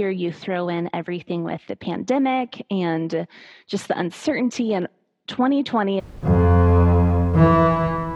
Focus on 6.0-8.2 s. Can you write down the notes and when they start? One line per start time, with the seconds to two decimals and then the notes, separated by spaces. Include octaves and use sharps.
6.24 F2
7.35 E3